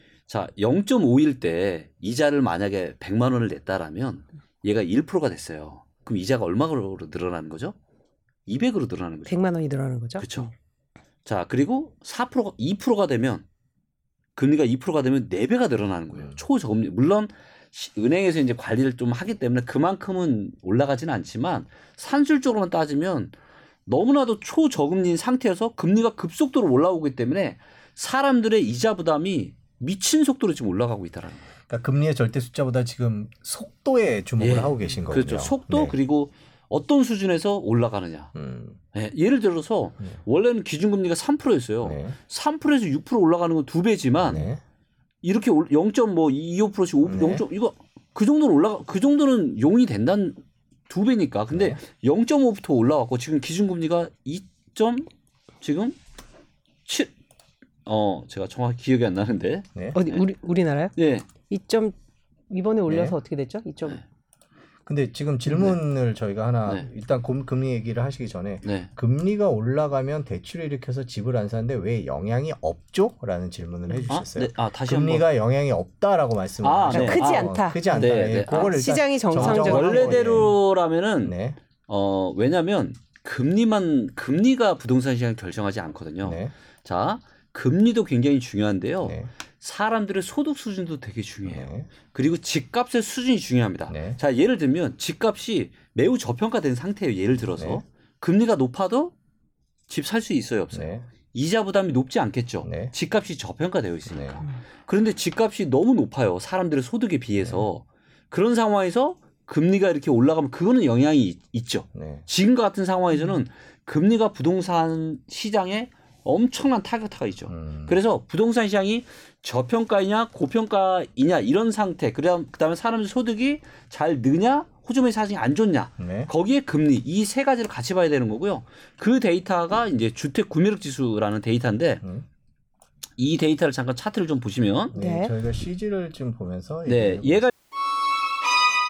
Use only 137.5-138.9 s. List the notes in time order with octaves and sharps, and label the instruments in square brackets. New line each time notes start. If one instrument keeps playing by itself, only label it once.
[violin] C#6 E6
[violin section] B5 D#6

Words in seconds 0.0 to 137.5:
자 0.5일 때 이자를 만약에 100만 원을 냈다라면 얘가 1%가 됐어요. 그럼 이자가 얼마로 늘어나는 거죠? 200으로 늘어나는 거죠. 100만 원이 늘어나는 거죠. 그렇죠. 자, 그리고 4%가 2%가 되면 금리가 2%가 되면 4배가 늘어나는 거예요. 음. 초저금리. 물론 시- 은행에서 이제 관리를 좀 하기 때문에 그만큼은 올라가지는 않지만 산술적으로만 따지면 너무나도 초저금리인 상태여서 금리가 급속도로 올라오기 때문에 사람들의 이자 부담이 미친 속도로 지금 올라가고 있다라는 거예요. 그러니까 금리의 절대 숫자보다 지금 속도에 주목을 예. 하고 계신 거군요. 그렇죠. 속도 네. 그리고 어떤 수준에서 올라가느냐. 음. 예, 예를 들어서 네. 원래는 기준금리가 3%였어요. 네. 3%에서 6% 올라가는 건 두 배지만 네. 이렇게 0.25%씩 5, 네. 0. 이거 그 정도는 올라가 그 정도는 용이 된다는 두 배니까. 근데 네. 0.5부터 올라왔고 지금 기준금리가 2. 지금 7. 어 제가 정확히 기억이 안 나는데. 네. 어디 우리 우리나라요? 네. 2점 이번에 올려서 네. 어떻게 됐죠? 2점. 네. 근데 지금 질문을 저희가 하나 네. 일단 금- 금리 얘기를 하시기 전에 네. 금리가 올라가면 대출을 일으켜서 집을 안 사는데 왜 영향이 없죠? 라는 질문을 아, 해주셨어요. 네. 아 다시 한번. 금리가 영향이 없다라고 말씀을 아. 네. 크지 아, 않다. 크지 않다. 네, 예, 네. 그걸 아, 시장이 정상적으로 원래대로라면은 네. 어 왜냐면 금리만 금리가 부동산 시장을 결정하지 않거든요. 네. 자 금리도 굉장히 중요한데요. 네. 사람들의 소득 수준도 되게 중요해요. 네. 그리고 집값의 수준이 중요합니다. 네. 자, 예를 들면 집값이 매우 저평가된 상태예요. 예를 들어서 네. 금리가 높아도 집 살 수 있어요, 없어요? 네. 이자 부담이 높지 않겠죠. 네. 집값이 저평가되어 있으니까. 음. 그런데 집값이 너무 높아요. 사람들의 소득에 비해서. 네. 그런 상황에서 금리가 이렇게 올라가면 그거는 영향이 있-. 네. 지금과 같은 상황에서는 금리가 부동산 시장에 엄청난 타격타가 있죠. 음. 그래서 부동산 시장이 저평가이냐 고평가이냐 이런 상태 그다음 그다음에 사람들 소득이 잘 느냐 호주머니 사정이 안 좋냐 네. 거기에 금리 이 세 가지를 같이 봐야 되는 거고요. 그 데이터가 이제 주택 구매력 지수라는 데이터인데 음. 이 데이터를 잠깐 차트를 좀 보시면 네. 네. 저희가 CG를 좀 보면서 네, 얘기해 얘가.